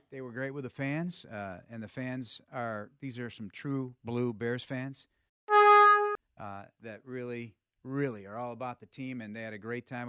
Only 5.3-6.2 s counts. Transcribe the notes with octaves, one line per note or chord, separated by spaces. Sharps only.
G#4